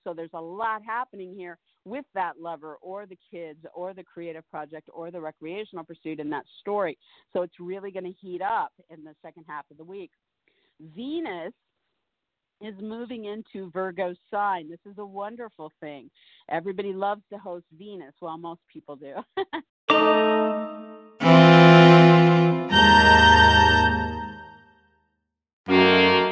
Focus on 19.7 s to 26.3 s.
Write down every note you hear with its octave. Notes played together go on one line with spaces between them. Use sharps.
A3 D#4 A4 D#5 A#5 D6
E3 C4 F4
D#2 G#2 A5 A#5 G6
F#2 D#3 A3 A#3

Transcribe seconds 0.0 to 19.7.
So there's a lot happening here with that lover or the kids or the creative project or the recreational pursuit in that story. So it's really going to heat up in the second half of the week. Venus is moving into Virgo sign. This is a wonderful thing. Everybody loves to host Venus. Well, most people do.